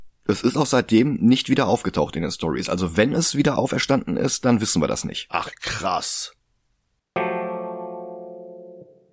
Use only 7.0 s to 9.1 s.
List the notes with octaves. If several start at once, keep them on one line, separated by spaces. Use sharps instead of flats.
F3 F#3 A3 G4